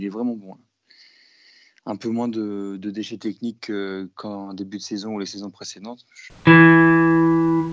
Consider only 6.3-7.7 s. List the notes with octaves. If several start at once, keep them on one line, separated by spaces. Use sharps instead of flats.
E3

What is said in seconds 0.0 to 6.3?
est vraiment bon. Un peu moins de, de déchets techniques qu'en début de saison ou les saisons précédentes.